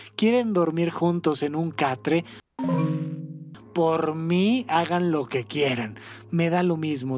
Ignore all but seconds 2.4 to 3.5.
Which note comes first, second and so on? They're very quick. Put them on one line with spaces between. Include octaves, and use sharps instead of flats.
C4 F3 E3 D3 D#4